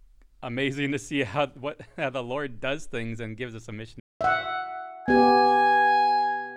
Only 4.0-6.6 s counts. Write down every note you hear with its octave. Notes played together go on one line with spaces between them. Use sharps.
E5 F#5
B3 G4 G#5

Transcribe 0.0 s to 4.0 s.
amazing to see how what how the Lord does things and gives us a mission